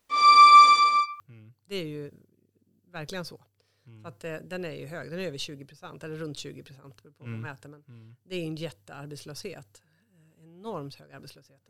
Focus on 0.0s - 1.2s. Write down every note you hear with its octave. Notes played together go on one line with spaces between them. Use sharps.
D6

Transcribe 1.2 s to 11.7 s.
Mm. Det är ju verkligen så. Mm. Så att eh, den är ju hög, den är över 20 procent, eller runt 20 procent på mm. mäter. Men mm. det är en jättearbetslöshet enormt hög arbetslöshet.